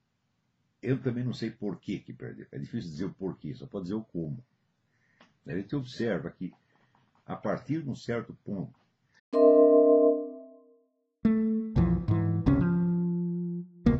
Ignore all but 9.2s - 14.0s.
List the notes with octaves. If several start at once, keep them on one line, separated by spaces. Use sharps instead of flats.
C4 D4 A#4 D#5 E5 C6
A3
B1 F2 E3 F3
G#2 E3
G#1 C#2 C3 C#4
F3
E1 C#2 B2 A#3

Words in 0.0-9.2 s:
Eu também não sei por que, que perdeu. É difícil dizer o porquê, só pode dizer o como. A gente observa que, a partir de um certo ponto,